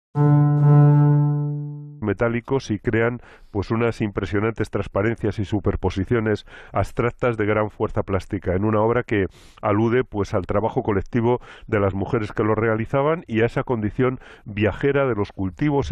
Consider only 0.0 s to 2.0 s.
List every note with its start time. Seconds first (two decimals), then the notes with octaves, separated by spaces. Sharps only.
0.15 D3
0.59 D3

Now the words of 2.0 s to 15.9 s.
metálicos y crean pues unas impresionantes transparencias y superposiciones abstractas de gran fuerza plástica en una obra que alude pues al trabajo colectivo de las mujeres que lo realizaban y a esa condición viajera de los cultivos